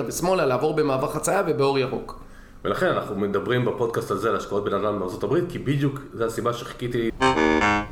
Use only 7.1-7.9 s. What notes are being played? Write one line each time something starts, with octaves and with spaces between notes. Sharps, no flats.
C3
D#2
G#2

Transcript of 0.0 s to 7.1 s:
ושמאלה, לעבור במעבר חצייה ובאור ירוק. ולכן אנחנו מדברים בפודקאסט הזה על השקעות בנדל"ן בארצות הברית, כי בדיוק זו הסיבה שחיכיתי,